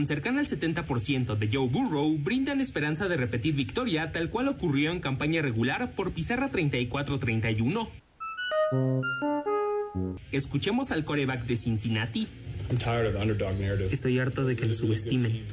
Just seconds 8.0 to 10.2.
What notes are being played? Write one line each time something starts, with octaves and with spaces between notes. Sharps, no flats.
E6
F#6
D#5
C3
F6
D4
G#4
F#2